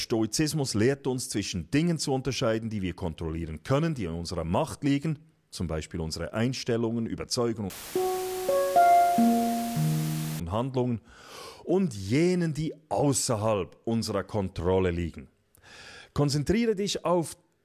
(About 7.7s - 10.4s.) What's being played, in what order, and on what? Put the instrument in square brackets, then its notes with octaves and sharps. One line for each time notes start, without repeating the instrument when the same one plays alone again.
[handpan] F#4
C#5
F5
A#3
D#3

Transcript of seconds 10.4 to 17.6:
und Handlungen, und jenen, die außerhalb unserer Kontrolle liegen. Konzentriere dich auf